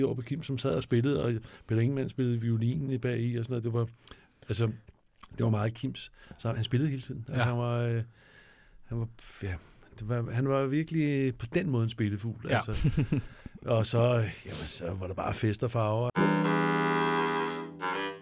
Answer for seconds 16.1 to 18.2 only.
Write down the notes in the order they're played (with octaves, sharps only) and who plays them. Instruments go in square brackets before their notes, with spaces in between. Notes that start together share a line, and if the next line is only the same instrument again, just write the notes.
[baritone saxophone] F#2 [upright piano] E3 G3 D4 G4 B4
[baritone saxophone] E2
F#2
G2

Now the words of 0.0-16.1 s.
over på Kim, som sad og spillede, og Peter Ingemann spillede violin i bag i, og sådan noget. Det var, altså, det var meget Kims. Så han spillede hele tiden. Altså, Ja. han var, øh, han var, ja, det var, han var virkelig på den måde en spillefugl. Ja. Altså. og så, jamen, så var der bare fest og farver.